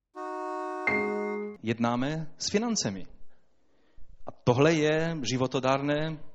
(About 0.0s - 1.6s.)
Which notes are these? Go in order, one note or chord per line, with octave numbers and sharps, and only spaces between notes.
D#4 F#4
G#3 C7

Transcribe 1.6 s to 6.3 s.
jednáme s financemi. A tohle je životodárné